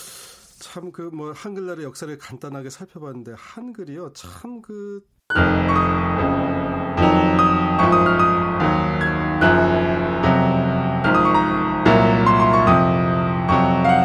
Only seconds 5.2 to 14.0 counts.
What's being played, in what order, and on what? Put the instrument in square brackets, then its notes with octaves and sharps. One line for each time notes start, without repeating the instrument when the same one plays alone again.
[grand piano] F#6
F1 F2 D#3 F6
C#6
D#6
F#1 F2 C#3
F2 D#3 F#3
D#6
G#1 F#2 F3 C#6
D#6
F6
D#6
D#2 D#3 F#3
G#6
F#1 F#2 F3 F#6
F2 C3 F#3
G#1 G#2 F3 F6
D#6
C#6
A#5
C2 A#2 F#3
C6
C6
C#6
F2 C3 F3 D#6
F2 C3 F#3 C#6
F5
F#5